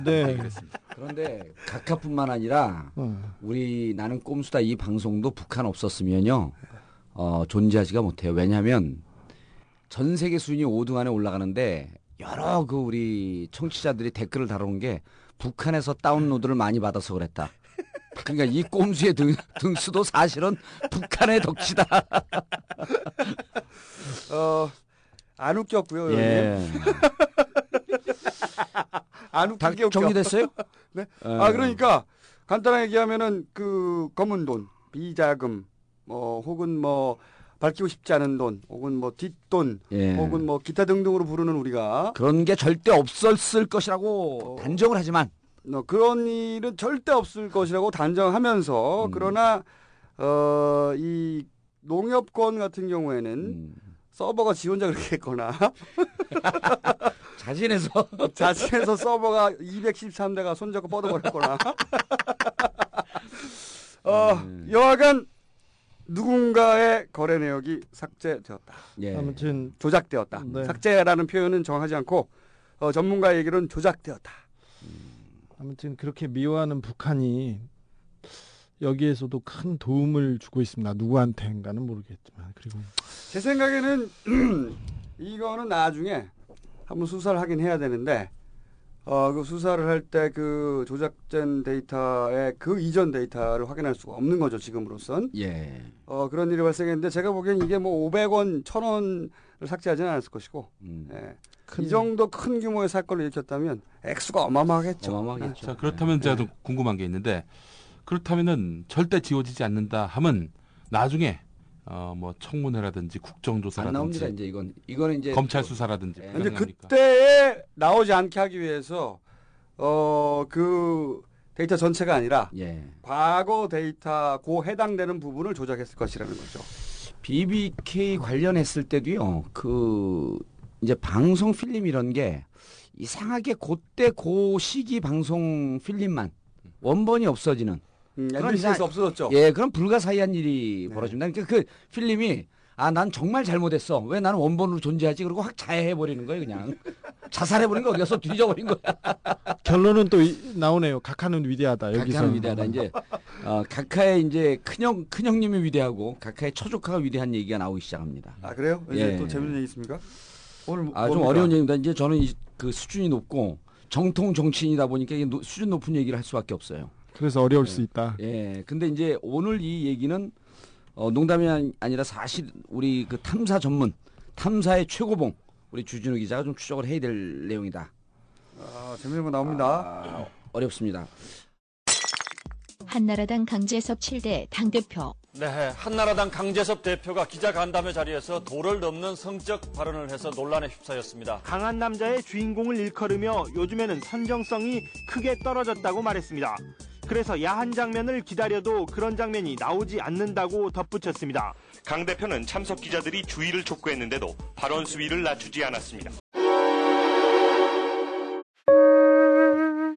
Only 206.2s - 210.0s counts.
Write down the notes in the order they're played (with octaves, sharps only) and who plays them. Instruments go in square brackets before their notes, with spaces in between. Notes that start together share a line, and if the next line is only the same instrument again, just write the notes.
[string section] D4 E4 F#4 A#4 C#5 G5
[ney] D#4 [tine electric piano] C#5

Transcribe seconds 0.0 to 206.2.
네. 그런데 각하뿐만 아니라 어. 우리 나는 꼼수다 이 방송도 북한 없었으면요 어, 존재하지가 못해요. 왜냐하면 전 세계 수준이 5등 안에 올라가는데 여러 그 우리 청취자들이 댓글을 달아놓은 게 북한에서 다운로드를 많이 받아서 그랬다. 그러니까 이 꼼수의 등, 등수도 사실은 북한의 덕치다. 어, 안 웃겼고요. 예. 안다 웃기게 웃겨. 정리됐어요? 네. 어. 아 그러니까 간단하게 얘기하면은 그 검은 돈, 비자금, 뭐 혹은 뭐 밝히고 싶지 않은 돈, 혹은 뭐 뒷돈, 예. 혹은 뭐 기타 등등으로 부르는 우리가 그런 게 절대 없었을 것이라고 단정을 하지만 어, 그런 일은 절대 없을 것이라고 단정하면서 음. 그러나 어, 이 농협권 같은 경우에는 음. 서버가 지 혼자 그렇게 했거나 자진해서 자신해서 서버가 213대가 손잡고 뻗어버렸거나 어, 음. 여하간 누군가의 거래 내역이 삭제되었다. 예. 아무튼 조작되었다. 네. 삭제라는 표현은 정하지 않고 어, 전문가 얘기로는 조작되었다. 아무튼 그렇게 미워하는 북한이 여기에서도 큰 도움을 주고 있습니다. 누구한테인가는 모르겠지만 그리고 제 생각에는 이거는 나중에 한번 수사를 하긴 해야 되는데 어, 그 수사를 할 때 그 조작된 데이터의 그 이전 데이터를 확인할 수가 없는 거죠, 지금으로선. 예. 어, 그런 일이 발생했는데 제가 보기엔 이게 뭐 500원, 1000원을 삭제하지는 않았을 것이고. 음. 예. 이 정도 큰 규모의 사건을 일으켰다면 액수가 어마어마하겠죠. 네. 자, 그렇다면 제가 좀 궁금한 게 있는데 그렇다면은 절대 지워지지 않는다 하면 나중에 어뭐 청문회라든지 안 국정조사라든지 나옵니다. 이제 이건 이거는 이제 검찰 수사라든지 예. 가능합니까? 그때에 나오지 않게 하기 위해서 어, 그 데이터 전체가 아니라 예. 과거 데이터 고 해당되는 부분을 조작했을 것이라는 거죠. BBK 관련했을 때도요. 그 이제 방송 필름 이런 게 이상하게 그때 그 시기 방송 필름만 원본이 없어지는 음, 그런 이상- 없어졌죠. 예, 그런 불가사의한 일이 벌어집니다. 그러니까 그 필름이 아, 난 정말 잘못했어. 왜 나는 원본으로 존재하지? 그리고 확 자해해버리는 거예요, 그냥. 자살해버린 거 어디서 뒤져버린 거야. 결론은 또 이- 나오네요. 각하는 위대하다. 여기서 각하는 위대하다. 이제, 어, 각하의 이제 큰형, 큰형님이 위대하고 각하의 처조카가 위대한 얘기가 나오기 시작합니다. 아, 그래요? 이제 예. 또 재밌는 얘기 있습니까? 오늘 뭐- 아, 좀 뭡니까? 어려운 얘기입니다. 이제 저는 이- 그 수준이 높고 정통 정치인이다 보니까 이게 노- 수준 높은 얘기를 할 수밖에 없어요. 그래서 어려울 수 있다. 예. 근데 이제 오늘 이 얘기는 어, 농담이 아니- 아니라 사실 우리 그 탐사 전문, 탐사의 최고봉, 우리 주진우 기자가 좀 추적을 해야 될 내용이다. 아, 재밌는 거 나옵니다. 어렵습니다. 한나라당 강재섭 7대 당대표 네, 한나라당 강재섭 대표가 기자 간담회 자리에서 도를 넘는 성적 발언을 해서 논란에 휩싸였습니다. 강한 남자의 주인공을 일컬으며 요즘에는 선정성이 크게 떨어졌다고 말했습니다. 그래서 야한 장면을 기다려도 그런 장면이 나오지 않는다고 덧붙였습니다. 강 대표는 참석 기자들이 주의를 촉구했는데도 발언 수위를 낮추지 않았습니다.